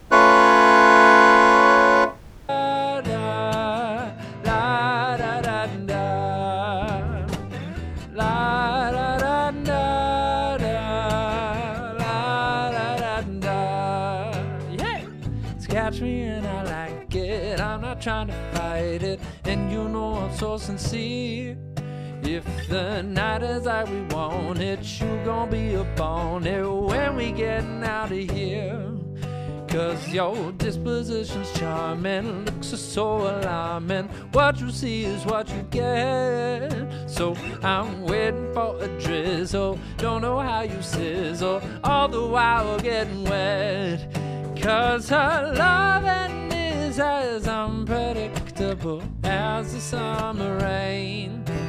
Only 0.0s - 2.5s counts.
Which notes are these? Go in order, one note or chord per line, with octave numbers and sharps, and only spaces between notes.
A3 C#4 F4 B4 C#5 F#6